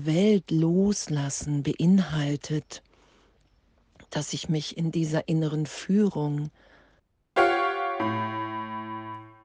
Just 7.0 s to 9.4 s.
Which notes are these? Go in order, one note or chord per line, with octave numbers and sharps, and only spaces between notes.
F4 G4 C#5 F5 F#5
A2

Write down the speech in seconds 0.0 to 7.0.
Welt loslassen beinhaltet, dass ich mich in dieser inneren Führung